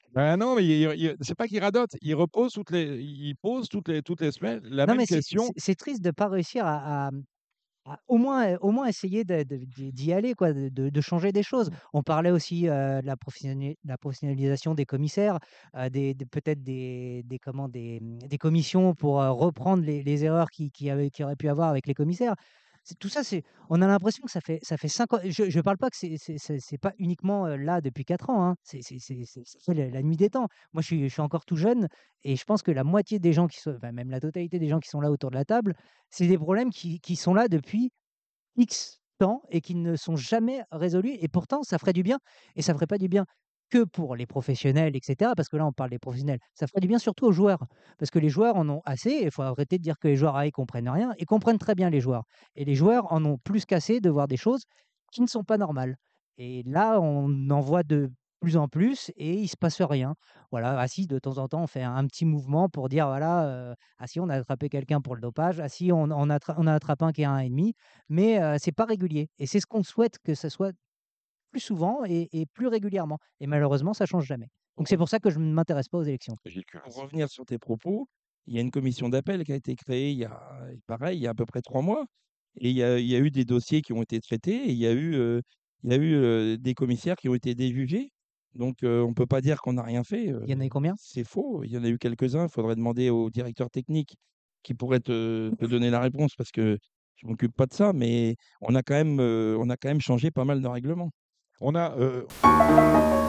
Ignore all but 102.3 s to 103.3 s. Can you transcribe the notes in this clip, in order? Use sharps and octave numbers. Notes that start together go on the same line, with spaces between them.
D#2 C#6
E5
D#3
E5
D#2 D#5
C#5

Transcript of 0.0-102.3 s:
Ben non, mais c'est pas qu'il radote, il repose toutes les, il pose toutes les, toutes les semaines la Non, même question. c'est triste de pas réussir à au moins, au moins essayer de- de- d'y aller, quoi, de, de- de changer des choses. On parlait aussi euh, de la, professionnali- la professionnalisation des commissaires, euh, des, des- peut-être des, des, comment, des, des commissions pour euh, reprendre les, les erreurs qui, qui, avaient, qui auraient pu avoir avec les commissaires. C'est- Tout ça, c'est, on a l'impression que ça fait, ça fait cinq ans. Je ne parle pas que c'est, c'est, c'est- pas uniquement euh, là depuis quatre ans. Hein. C'est, c'est, c'est, c'est- la, la nuit des temps. Moi, je suis, je suis encore tout jeune et je pense que la moitié des gens qui sont, enfin, même la totalité des gens qui sont là autour de la table, c'est des problèmes qui, qui sont là depuis X temps et qui ne sont jamais résolus. Et pourtant, ça ferait du bien. Et ça ferait pas du bien que pour les professionnels, etc. Parce que là, on parle des professionnels. Ça ferait du bien surtout aux joueurs. Parce que les joueurs en ont assez. Il faut arrêter de dire que les joueurs, ah, ils comprennent rien. Ils comprennent très bien les joueurs. Et les joueurs en ont plus qu'assez de voir des choses qui ne sont pas normales. Et là, on en voit de plus en plus et il se passe rien. Voilà, ah si, de temps en temps, on fait un, petit mouvement pour dire, voilà, euh, ah si, on a attrapé quelqu'un pour le dopage, ah si, on, a, attrapé un qui est un et demi, mais euh, c'est pas régulier. Et c'est ce qu'on souhaite que ça soit plus souvent et, et plus régulièrement. Et malheureusement, ça change jamais. Donc c'est pour ça que je ne m'intéresse pas aux élections. Pour revenir sur tes propos, il y a une commission d'appel qui a été créée il y a, pareil, il y a à peu près trois mois. Et il y a, il y a eu des dossiers qui ont été traités et il y a eu, euh, il y a eu euh, des commissaires qui ont été déjugés. Donc euh, on ne peut pas dire qu'on n'a rien fait. Il y en a eu combien? C'est faux. Il y en a eu quelques-uns. Il faudrait demander au directeur technique qui pourrait te, te donner la réponse parce que je m'occupe pas de ça. Mais on a quand même, on a quand même changé pas mal de règlements. On a, euh,